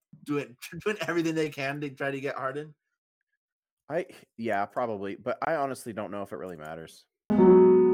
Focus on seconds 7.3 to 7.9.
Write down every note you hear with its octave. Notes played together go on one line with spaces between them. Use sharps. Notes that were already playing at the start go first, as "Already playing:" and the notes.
Already playing: G#3 B3
F#3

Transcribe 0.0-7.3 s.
doing doing everything they can to try to get Harden? I yeah, probably, but I honestly don't know if it really matters.